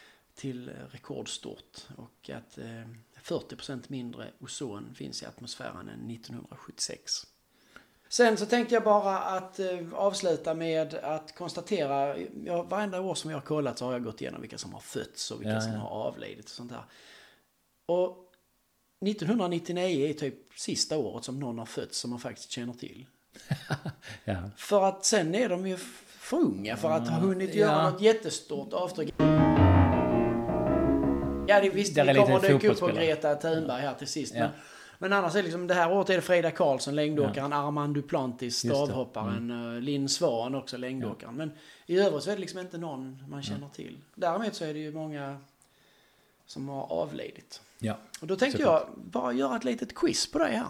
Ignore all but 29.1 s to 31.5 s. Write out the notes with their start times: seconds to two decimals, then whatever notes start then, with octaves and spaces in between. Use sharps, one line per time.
29.19 D#3 D#4
29.37 E2
29.56 F#1
29.74 E2
29.92 B1
30.11 A#2
30.30 A#2
30.48 B1
30.67 C#2 E4
30.85 C#3
31.03 C#2
31.22 C#2